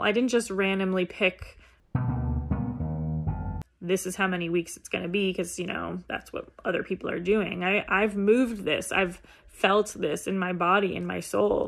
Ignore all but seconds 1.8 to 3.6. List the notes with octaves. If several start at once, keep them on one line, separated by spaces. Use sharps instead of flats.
B2 G3
D2 B2 D3 A#3
C#2 A#2 G3 B3
D#2
G1 F2